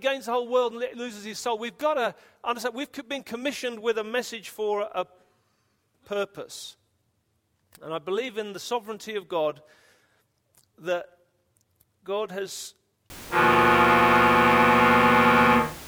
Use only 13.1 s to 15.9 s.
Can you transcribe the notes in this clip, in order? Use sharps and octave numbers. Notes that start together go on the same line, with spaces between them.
D#2 B2 F3 A#3